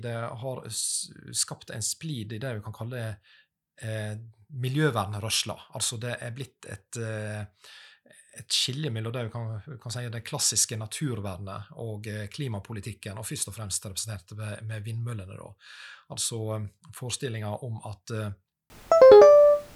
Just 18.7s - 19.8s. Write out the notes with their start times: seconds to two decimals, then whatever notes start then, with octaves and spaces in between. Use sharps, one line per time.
18.92 E5
19.02 C5
19.12 G#4
19.22 D5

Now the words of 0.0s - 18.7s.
Det har skapt en splid i det vi kan kalle eh, miljøvernrørsla. Altså det er blitt et eh, et skille mellom det kan, kan si, det klassiske naturvernet og eh, klimapolitikken, og først og fremst representert med, med vindmøllene. Da. Altså eh, forestillinga om at uh,